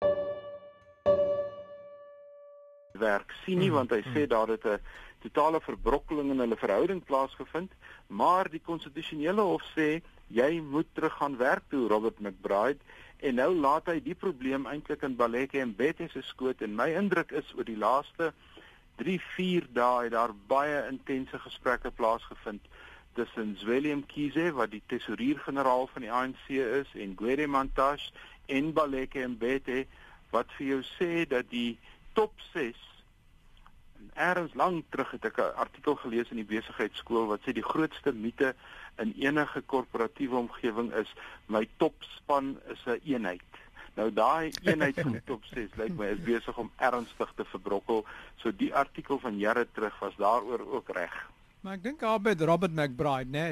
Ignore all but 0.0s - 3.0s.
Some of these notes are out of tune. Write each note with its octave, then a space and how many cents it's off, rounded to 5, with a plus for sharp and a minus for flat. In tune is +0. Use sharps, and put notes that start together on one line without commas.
D5 -30
D5 -35